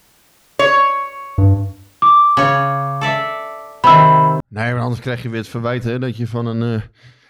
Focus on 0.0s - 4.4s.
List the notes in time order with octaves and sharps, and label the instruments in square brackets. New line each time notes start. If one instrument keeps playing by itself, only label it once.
[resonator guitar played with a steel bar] C#5
[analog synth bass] G2
[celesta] D6
[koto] C#3 C#5
A4 D5 E5
[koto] C3 D#3 [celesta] B5 E6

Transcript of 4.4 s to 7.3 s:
Nee, maar anders krijg je weer het verwijt dat je van een,